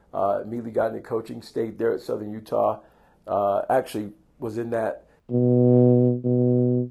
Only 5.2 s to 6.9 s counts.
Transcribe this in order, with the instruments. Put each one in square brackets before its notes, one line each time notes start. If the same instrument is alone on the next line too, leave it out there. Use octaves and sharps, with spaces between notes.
[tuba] B2
B2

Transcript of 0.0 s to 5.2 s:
uh, immediately got into coaching. Stayed there at Southern Utah. Uh, actually, was in that